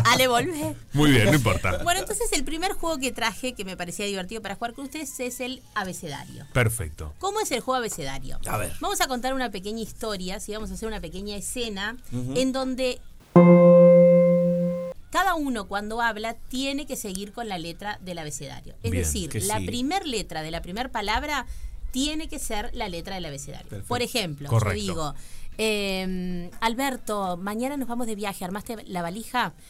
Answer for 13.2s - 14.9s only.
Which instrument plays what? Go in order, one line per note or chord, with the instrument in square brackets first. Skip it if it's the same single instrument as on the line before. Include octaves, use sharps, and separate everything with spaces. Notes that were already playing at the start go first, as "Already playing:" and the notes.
[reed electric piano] F3 [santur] C5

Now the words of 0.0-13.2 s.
Ale, volvé. Muy bien, no importa. Bueno, entonces el primer juego que traje que me parecía divertido para jugar con ustedes es el abecedario. Perfecto. ¿Cómo es el juego abecedario? A ver. Vamos a contar una pequeña historia, si vamos a hacer una pequeña escena, en donde